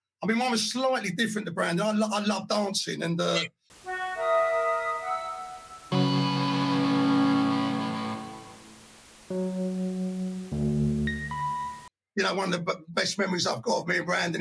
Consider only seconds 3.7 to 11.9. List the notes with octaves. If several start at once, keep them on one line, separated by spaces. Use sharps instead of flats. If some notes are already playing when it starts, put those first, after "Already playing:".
F#4
A#4 E5 D#6
F#5 E6
A2 C#3 F#3 C#4 B4
F#3
D2
A#6
B5